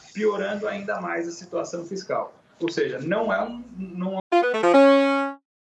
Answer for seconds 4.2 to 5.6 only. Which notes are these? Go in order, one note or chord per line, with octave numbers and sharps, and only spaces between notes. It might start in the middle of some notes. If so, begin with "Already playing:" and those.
F4
B3
A3
F3
C#4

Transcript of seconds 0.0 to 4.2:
piorando ainda mais a situação fiscal. Ou seja, não é um, não é